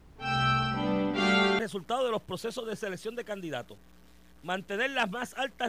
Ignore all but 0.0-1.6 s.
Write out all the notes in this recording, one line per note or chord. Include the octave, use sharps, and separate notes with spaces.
C2 A3 G5 E6
G3 B3 D4
G3 A3 F#4 G4 F5 G5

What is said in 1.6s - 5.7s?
resultado de los procesos de selección de candidatos, mantener las más altas